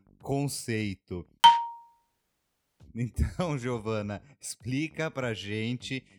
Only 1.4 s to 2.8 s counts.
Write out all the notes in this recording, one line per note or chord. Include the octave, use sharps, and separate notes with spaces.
A#5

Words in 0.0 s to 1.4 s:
conceito.